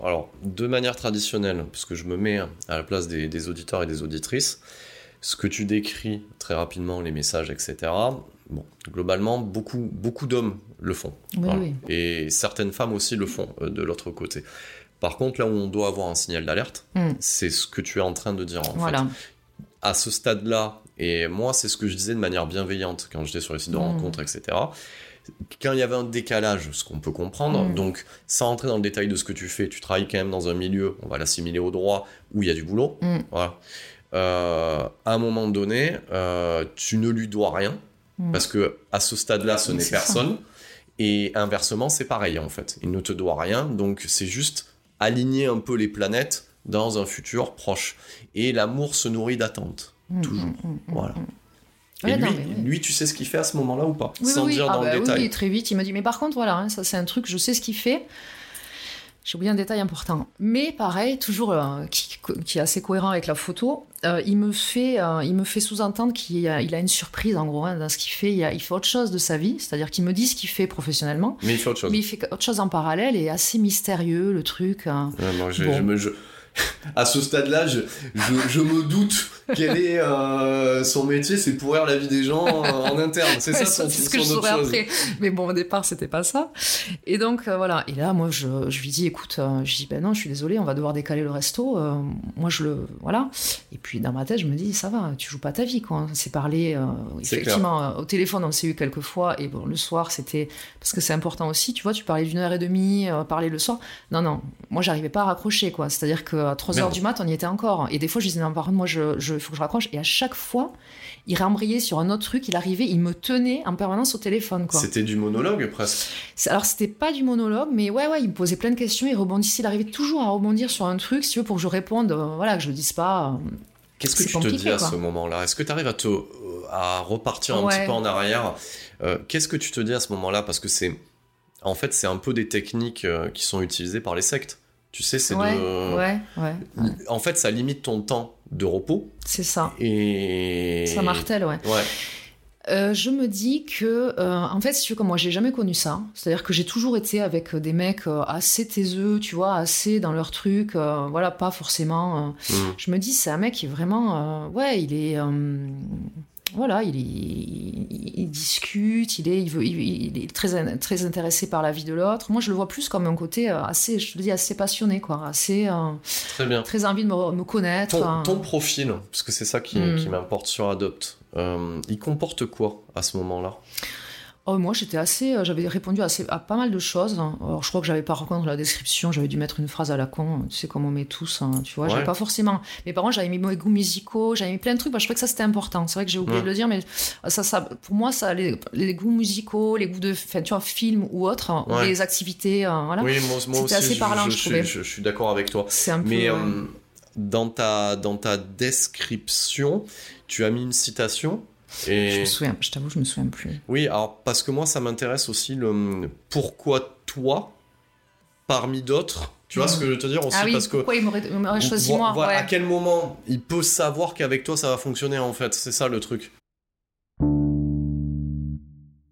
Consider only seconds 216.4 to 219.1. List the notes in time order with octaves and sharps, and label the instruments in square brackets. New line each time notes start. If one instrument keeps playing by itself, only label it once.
[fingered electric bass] D2 D4